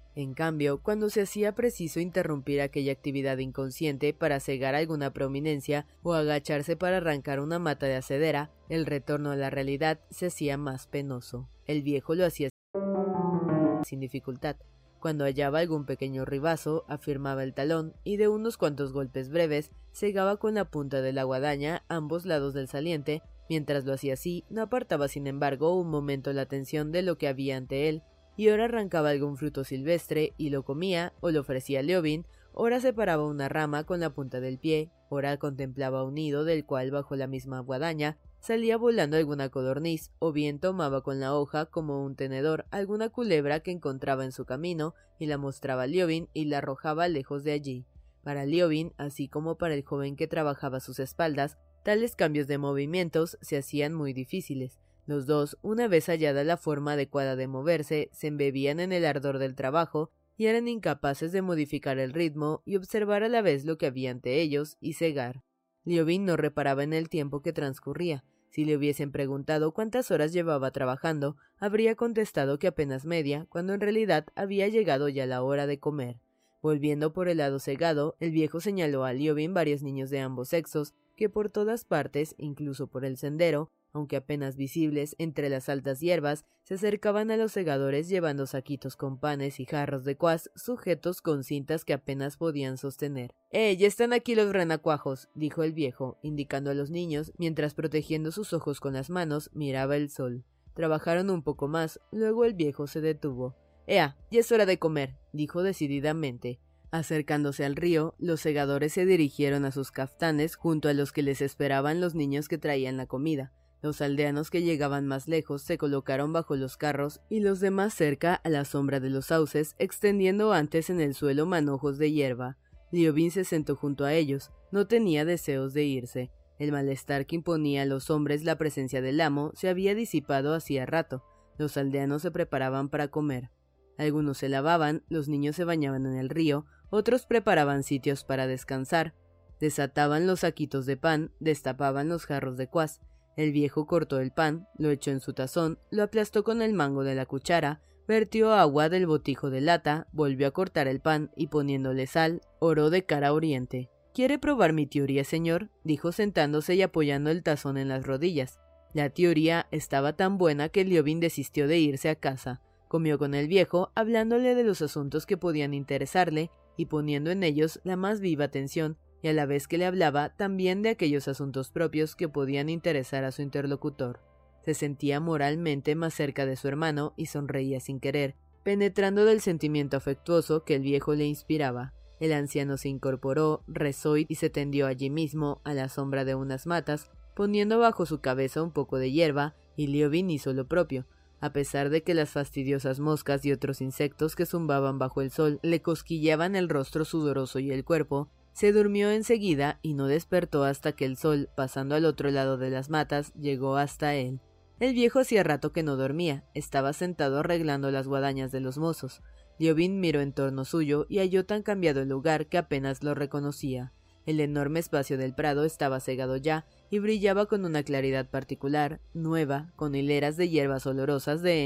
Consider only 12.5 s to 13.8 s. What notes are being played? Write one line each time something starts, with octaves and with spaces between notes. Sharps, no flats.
G3
F#3
F3
E3
D#3
D3